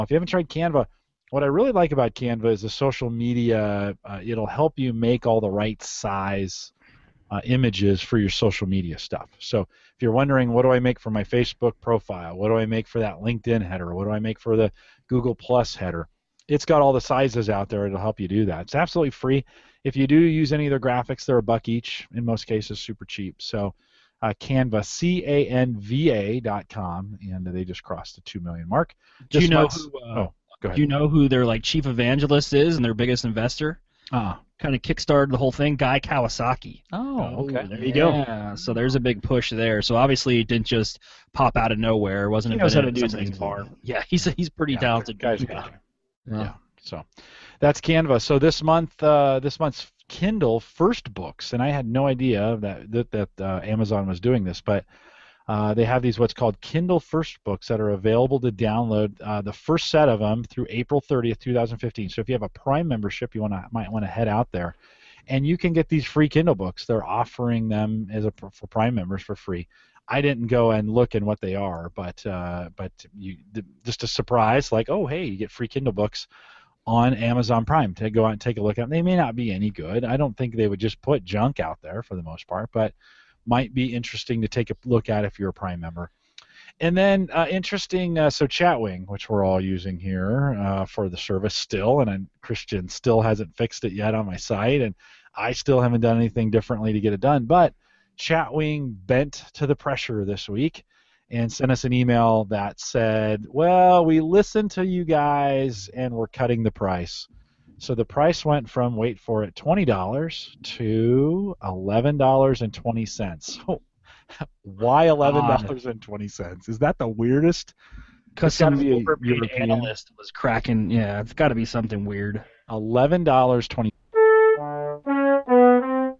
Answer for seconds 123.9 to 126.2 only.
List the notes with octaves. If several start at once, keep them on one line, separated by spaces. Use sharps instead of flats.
A4
D3
C#4
B3
C4